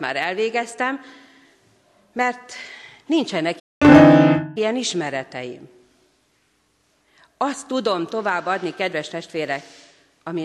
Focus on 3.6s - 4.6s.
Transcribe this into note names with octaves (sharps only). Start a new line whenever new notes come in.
D3 E3 C4 D4 D#4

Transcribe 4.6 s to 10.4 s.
ilyen ismereteim. Azt tudom továbbadni, kedves testvérek, ami